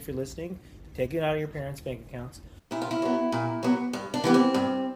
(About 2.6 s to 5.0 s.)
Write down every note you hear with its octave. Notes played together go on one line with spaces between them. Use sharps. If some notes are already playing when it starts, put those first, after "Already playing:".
A#2 E4
F4
E4
F#3 B3
A#2
F#3 B3
G2
D4
E3 G3 B3
C4
G2